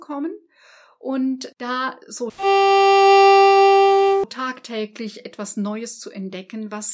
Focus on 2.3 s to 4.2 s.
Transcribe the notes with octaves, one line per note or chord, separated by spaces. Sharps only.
G4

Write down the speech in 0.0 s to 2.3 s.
kommen und da so